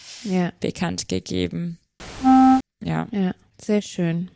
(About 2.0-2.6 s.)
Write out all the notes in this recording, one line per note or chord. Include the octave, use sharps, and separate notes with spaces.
C4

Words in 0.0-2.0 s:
ja. bekannt gegeben.